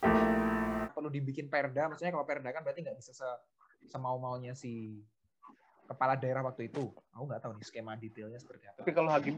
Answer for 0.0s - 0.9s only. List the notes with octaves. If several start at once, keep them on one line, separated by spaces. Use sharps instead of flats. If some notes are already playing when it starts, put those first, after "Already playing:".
A#1 A#2 A3 E4 G4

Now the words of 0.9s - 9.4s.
perlu dibikin perda? Maksudnya kalau perda kan berarti nggak bisa se semau-maunya si kepala daerah waktu itu. Aku nggak tahu nih skema detailnya seperti apa. Tapi kalau HGB